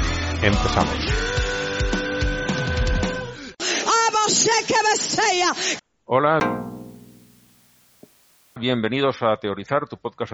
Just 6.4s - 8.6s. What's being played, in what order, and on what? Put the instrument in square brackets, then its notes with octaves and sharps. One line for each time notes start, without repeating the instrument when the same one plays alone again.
[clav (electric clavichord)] B1 G#2 A#3 C5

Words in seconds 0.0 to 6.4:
Empezamos. Hola,